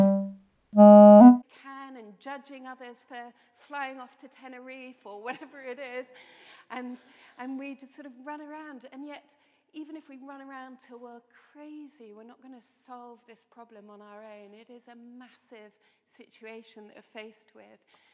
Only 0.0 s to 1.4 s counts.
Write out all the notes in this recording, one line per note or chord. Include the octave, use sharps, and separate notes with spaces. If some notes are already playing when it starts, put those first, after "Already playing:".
Already playing: G3
G#3
B3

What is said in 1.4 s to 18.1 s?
can and judging others for flying off to Tenerife or whatever it is. And, and we just sort of run around. And yet, even if we run around till we're crazy, we're not going to solve this problem on our own. It is a massive situation that we're faced with.